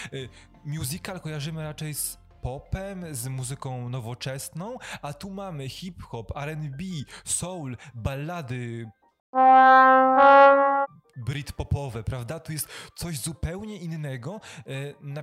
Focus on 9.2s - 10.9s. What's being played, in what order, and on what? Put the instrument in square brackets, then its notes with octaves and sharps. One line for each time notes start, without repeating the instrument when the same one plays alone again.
[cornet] C4
C#4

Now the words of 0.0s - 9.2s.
y, musical kojarzymy raczej z popem, z muzyką nowoczesną, a tu mamy hip-hop, R&B, soul, ballady